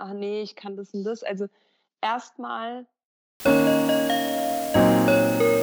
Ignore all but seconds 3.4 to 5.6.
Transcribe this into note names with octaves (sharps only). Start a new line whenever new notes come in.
D#3 A#3 C#4 C#5
D#5
D#5
F5
A#2 F#3 C4 D#4 D#5
C#5
A#4